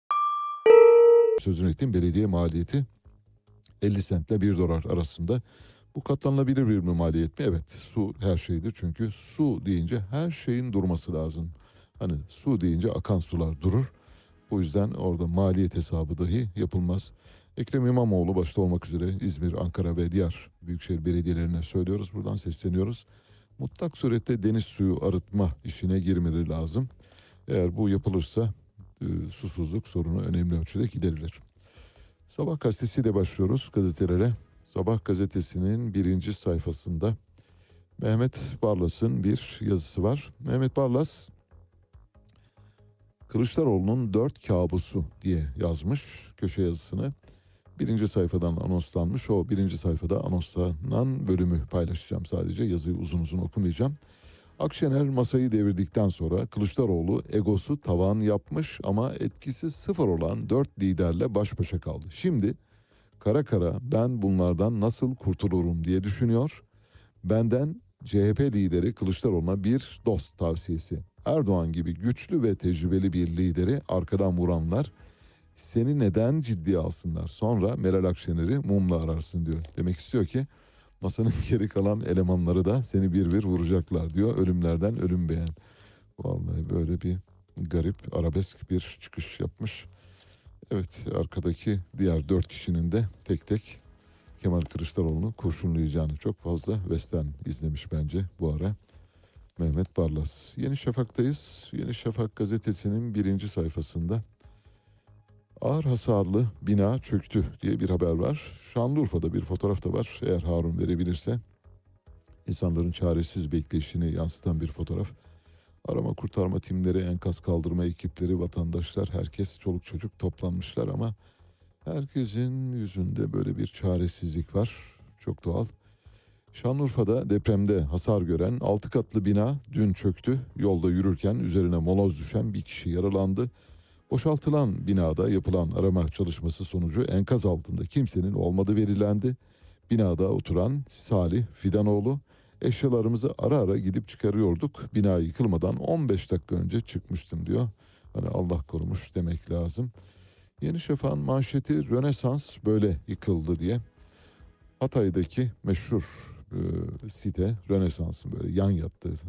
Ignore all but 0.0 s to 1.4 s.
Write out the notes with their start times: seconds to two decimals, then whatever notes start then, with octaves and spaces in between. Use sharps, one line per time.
0.11 D6
0.66 A4 A#4